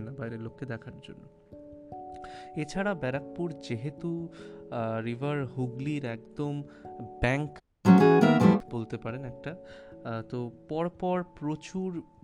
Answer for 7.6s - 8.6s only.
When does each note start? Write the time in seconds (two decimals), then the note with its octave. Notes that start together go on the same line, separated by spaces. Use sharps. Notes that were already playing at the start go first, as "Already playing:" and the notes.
7.85 F3 F#3 A3 C#4
8.00 E3 C#4 F#4 G#4
8.21 D#3 A#3 B3 A#4 E5
8.40 E2 D3 F3 G3 A3 E4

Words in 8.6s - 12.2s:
বলতে পারেন একটা তো পরপর প্রচুর